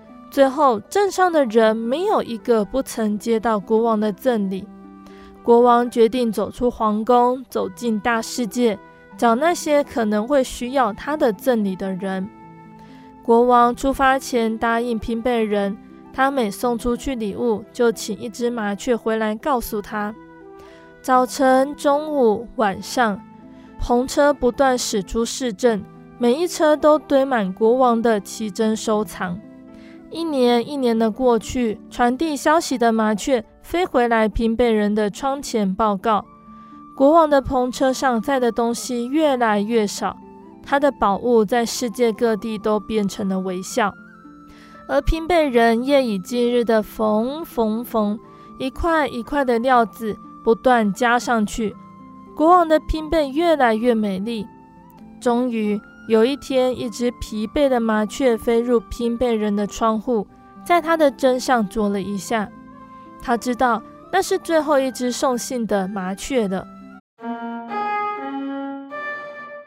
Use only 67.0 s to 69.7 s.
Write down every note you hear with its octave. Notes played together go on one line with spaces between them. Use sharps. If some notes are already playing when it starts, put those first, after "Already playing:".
A#3
G#4
C#4
D5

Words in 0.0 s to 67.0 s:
最后镇上的人没有一个不曾接到国王的赠礼。国王决定走出皇宫，走进大世界，找那些可能会需要他的赠礼的人。国王出发前答应拼被人，他每送出去礼物，就请一只麻雀回来告诉他。早晨、中午、晚上，篷车不断驶出市镇。每一车都堆满国王的奇珍收藏。一年一年的过去，传递消息的麻雀飞回来，拼被人的窗前报告：国王的篷车上载的东西越来越少，他的宝物在世界各地都变成了微笑。而拼被人夜以继日的缝缝缝，一块一块的料子不断加上去，国王的拼被越来越美丽。终于。有一天，一只疲惫的麻雀飞入拼被人的窗户，在他的针上啄了一下。他知道那是最后一只送信的麻雀了。